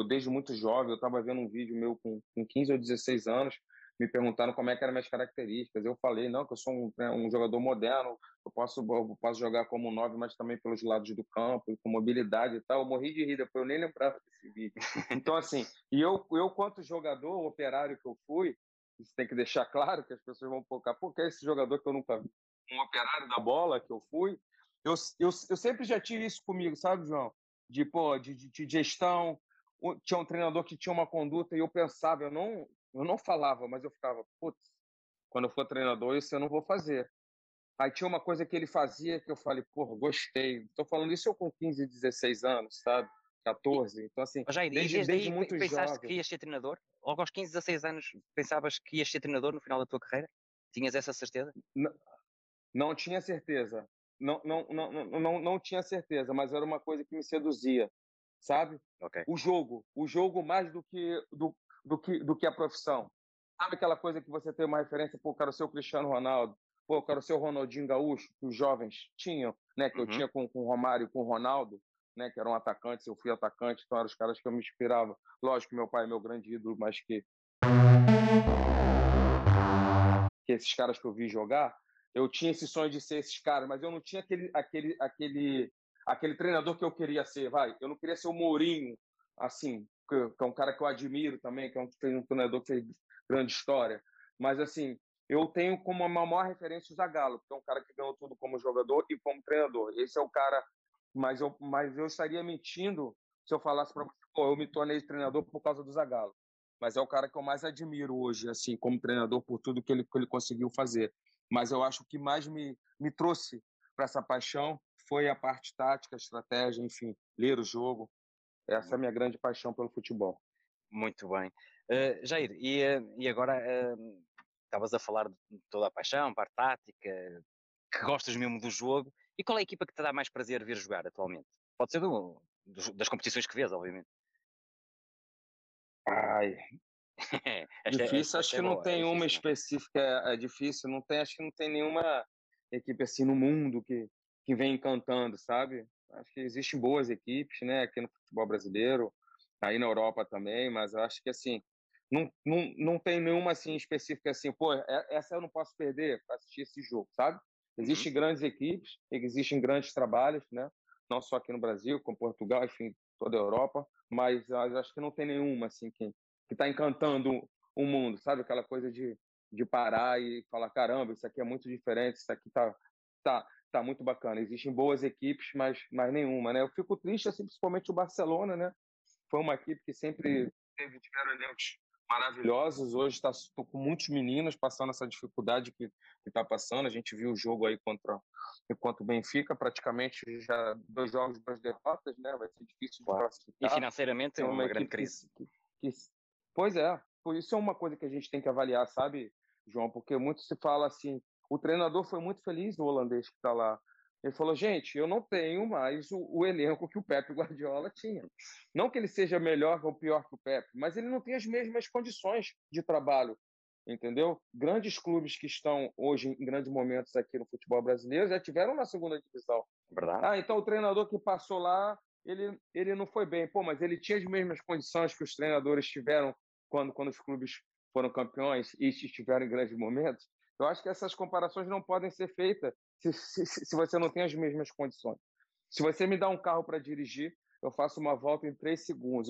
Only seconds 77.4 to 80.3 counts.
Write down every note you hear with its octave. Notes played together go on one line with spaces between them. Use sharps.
B2
A3
C2
G2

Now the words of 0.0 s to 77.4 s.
Desde muito jovem, eu estava vendo um vídeo meu com, com 15 ou 16 anos, me perguntaram como é que eram minhas características. Eu falei, não, que eu sou um, tre- um jogador moderno, eu posso, eu posso jogar como nove, mas também pelos lados do campo, com mobilidade e tal. Eu morri de rir, depois eu nem lembrava desse vídeo. Então, assim, e eu, eu quanto jogador, operário que eu fui, isso tem que deixar claro que as pessoas vão focar, pô, que é esse jogador que eu nunca vi? Um operário da bola que eu fui, eu, eu, eu sempre já tive isso comigo, sabe, João? De, pô, de, de, de gestão, tinha um treinador que tinha uma conduta e eu pensava, eu não, eu não falava, mas eu ficava, putz, quando eu for treinador, isso eu não vou fazer. Aí tinha uma coisa que ele fazia que eu falei, porra, gostei. Estou falando isso eu com 15, 16 anos, sabe? 14. Então, assim, já desde, desde, desde muito pensaste jovem. que ias ser treinador? Logo aos 15, 16 anos pensavas que ias ser treinador no final da tua carreira? Tinhas essa certeza? Não tinha certeza. Não, não, não, não, não, não tinha certeza, mas era uma coisa que me seduzia, sabe? Ok. O jogo. O jogo mais do que, do, do que, do que a profissão. Sabe aquela coisa que você tem uma referência, pô, eu quero ser o Cristiano Ronaldo, pô, eu quero ser o Ronaldinho Gaúcho, que os jovens tinham, né? Que eu Uhum. tinha com, com o Romário e com o Ronaldo, né? Que eram atacantes, eu fui atacante, então eram os caras que eu me inspirava. Lógico, meu pai é meu grande ídolo, mas que,